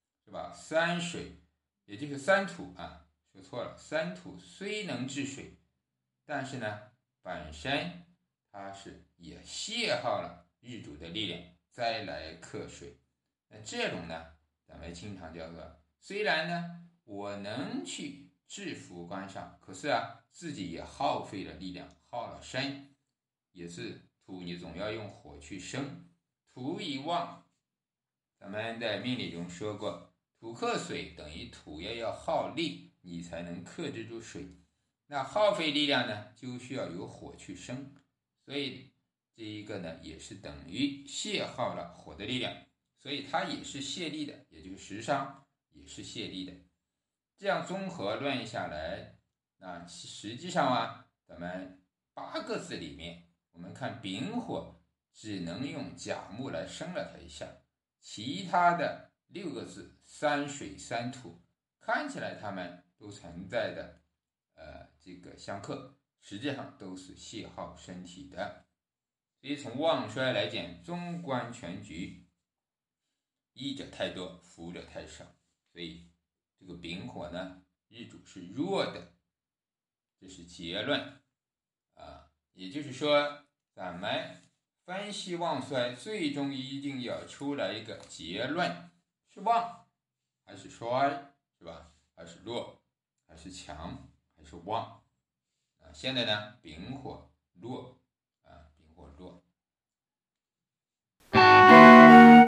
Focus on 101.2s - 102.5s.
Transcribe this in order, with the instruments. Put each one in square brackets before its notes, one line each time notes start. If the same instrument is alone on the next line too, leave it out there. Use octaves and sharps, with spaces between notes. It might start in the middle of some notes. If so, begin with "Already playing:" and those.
[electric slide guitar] G#2 A5 [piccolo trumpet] F#4
[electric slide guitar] A#3 D#4 [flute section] B4 E5 C6
[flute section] A#4 F#5 A#5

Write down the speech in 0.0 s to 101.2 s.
是吧？三水，也就是三土啊，说错了。三土虽能治水，但是呢，本身它是也泄耗了日主的力量，再来克水。那这种呢，咱们经常叫做，虽然呢，我能去制服官上，可是啊，自己也耗费了力量，耗了身，也是土，你总要用火去生。土以旺，咱们在命理中说过，土克水等于土要要耗力，你才能克制住水。那耗费力量呢，就需要有火去生，所以这一个呢，也是等于泄耗了火的力量，所以它也是泄力的，也就是食伤也是泄力的。这样综合论下来，那实际上啊，咱们八个字里面，我们看丙火。只能用甲木来生了它一下，其他的六个字三水三土看起来它们都存在的，呃，这个相克，实际上都是泄耗身体的。所以从旺衰来讲，纵观全局，益者太多，福者太少。所以这个丙火呢，日主是弱的，这是结论啊。也就是说，咱们。分析旺衰，最终一定要出来一个结论：是旺还是衰，是吧？还是弱，还是强，还是旺？啊，现在呢，丙火弱啊，丙火弱。